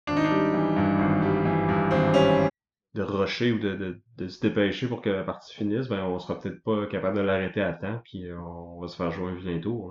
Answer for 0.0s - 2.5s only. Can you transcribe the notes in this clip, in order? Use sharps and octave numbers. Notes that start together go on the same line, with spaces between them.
G#1 D4
D#4
D4
G3
E3
G2
G#1
G3
E3
G2
G#1 C4
G3 C#4